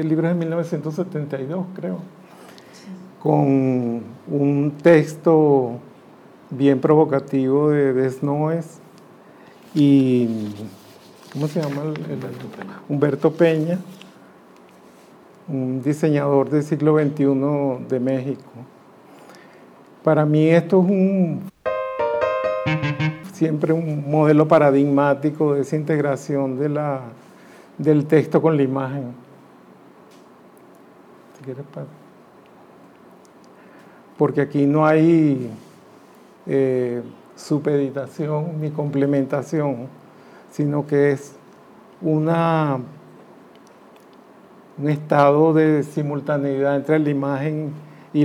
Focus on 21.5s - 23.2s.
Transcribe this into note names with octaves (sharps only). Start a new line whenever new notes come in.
C5 D#5
A#4 D5
D5
C5 D#5
C5 D#5
D#3
D3
D#3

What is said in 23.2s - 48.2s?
siempre un modelo paradigmático de esa integración de la, del texto con la imagen. Porque aquí no hay eh, supeditación ni complementación, sino que es una, un estado de simultaneidad entre la imagen y